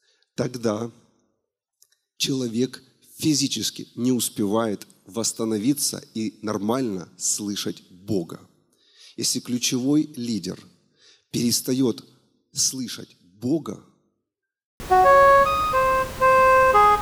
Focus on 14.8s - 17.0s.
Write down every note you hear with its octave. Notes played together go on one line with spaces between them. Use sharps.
F#4
C#5
D#6
C5
C5
G#4